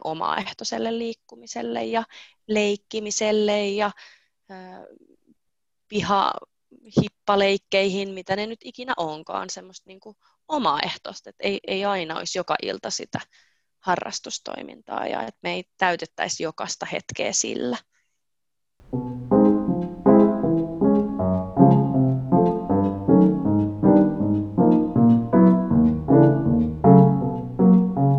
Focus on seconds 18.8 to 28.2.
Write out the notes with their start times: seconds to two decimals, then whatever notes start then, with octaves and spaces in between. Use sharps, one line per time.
18.93 B2
19.31 G#3 C4 D#4
19.68 F3
20.06 G#3 C4 E4
20.43 E3
20.81 G#3 C#4
21.19 F#2
21.57 C#3 F3 G#3
21.94 C3
22.32 F3 A3
22.70 G2
23.08 D#3 F#3 A3 C#4
23.45 G#2
23.83 D#3 G3 B3 D4
24.20 G#2
24.58 F3 A#3 D#4
24.96 A#2
25.33 F#3 B3 E4
25.71 D#2
26.08 C#3 E3 A3 D4
26.45 D#2
26.84 C#3 F#3 A3
27.21 B2
27.59 F#3 A#3
27.96 C#3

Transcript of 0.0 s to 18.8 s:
omaehtoiselle liikkumiselle ja leikkimiselle ja äh, piha, hippaleikkeihin, mitä ne nyt ikinä onkaan, semmoista niin kuin omaehtoista, että ei, ei aina olisi joka ilta sitä harrastustoimintaa ja että me ei täytettäisi jokaista hetkeä sillä.